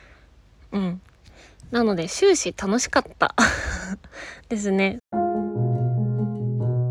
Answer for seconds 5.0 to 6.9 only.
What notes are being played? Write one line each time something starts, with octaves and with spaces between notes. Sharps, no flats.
G#3 F4 F5
G#3
B2
B2
G#3
G#3
B2
B2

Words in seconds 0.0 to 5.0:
うん。なので終始楽しかったですね。